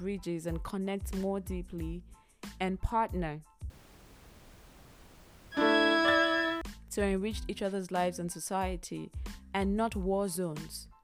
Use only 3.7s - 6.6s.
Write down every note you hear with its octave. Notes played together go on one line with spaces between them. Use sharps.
A3 D4 E4 E5 G#6
D5 A6